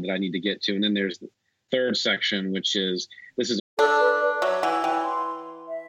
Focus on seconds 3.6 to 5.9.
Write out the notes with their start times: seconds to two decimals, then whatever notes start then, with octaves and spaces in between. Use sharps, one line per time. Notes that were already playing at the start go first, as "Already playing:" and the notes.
3.78 D4 A4
4.00 B4
4.20 D5
4.41 F#3 E5
4.62 E3 F#5
4.83 E3 G5
5.04 C6
5.68 E5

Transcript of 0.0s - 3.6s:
that I need to get to. And then there's the third section, which is this is